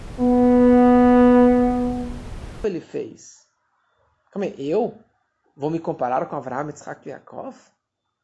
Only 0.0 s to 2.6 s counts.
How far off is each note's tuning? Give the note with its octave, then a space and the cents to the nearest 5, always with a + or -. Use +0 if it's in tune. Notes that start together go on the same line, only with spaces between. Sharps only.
B3 +0